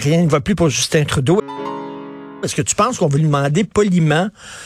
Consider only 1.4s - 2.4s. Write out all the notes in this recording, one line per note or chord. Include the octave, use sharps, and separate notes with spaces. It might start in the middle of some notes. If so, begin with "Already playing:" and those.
Already playing: C#3
A5 B5
E3 G#3 C#4
A#5 C6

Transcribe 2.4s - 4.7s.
Est-ce que tu penses qu'on veut lui demander poliment